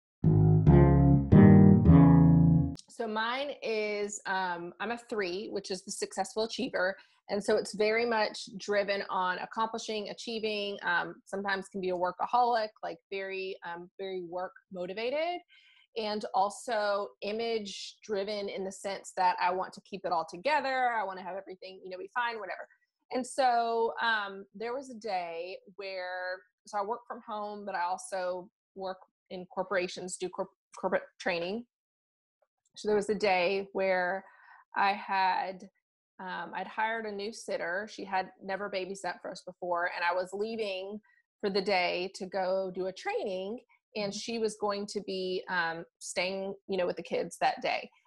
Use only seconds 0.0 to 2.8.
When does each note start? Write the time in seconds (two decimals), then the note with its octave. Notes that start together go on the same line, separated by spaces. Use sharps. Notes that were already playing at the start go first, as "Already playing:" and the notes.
0.24 G#1
0.67 C#2 F3
1.32 G2 A#2 D#3
1.85 E2 C#3